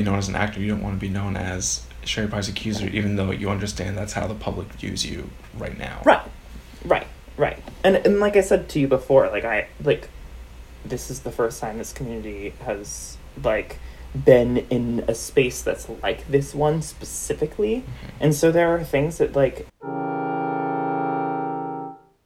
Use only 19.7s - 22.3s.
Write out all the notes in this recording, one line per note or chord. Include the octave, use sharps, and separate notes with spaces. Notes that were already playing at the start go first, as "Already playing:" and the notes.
C#3 E3 G4 A4 A#4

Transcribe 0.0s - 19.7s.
known as an actor. You don't want to be known as Sherry Pie's accuser, even though you understand that's how the public views you right now. Right, right. Right. And and like I said to you before, like I like this is the first time this community has like been in a space that's like this one specifically. Mm-hmm. And so there are things that like